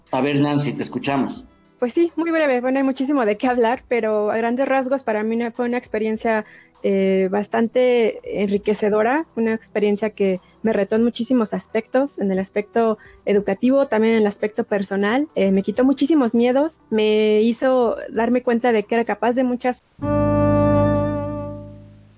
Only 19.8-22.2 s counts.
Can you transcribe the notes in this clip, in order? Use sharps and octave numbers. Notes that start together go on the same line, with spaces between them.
G#1 D4